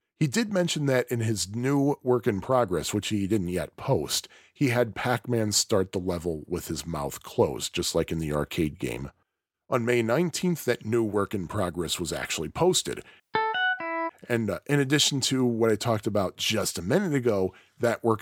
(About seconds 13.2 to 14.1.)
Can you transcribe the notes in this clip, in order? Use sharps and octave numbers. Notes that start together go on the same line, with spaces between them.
A4
F#5
E4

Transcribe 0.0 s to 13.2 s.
He did mention that in his new work in progress, which he didn't yet post, he had Pac Man start the level with his mouth closed, just like in the arcade game. On May 19th, that new work in progress was actually posted.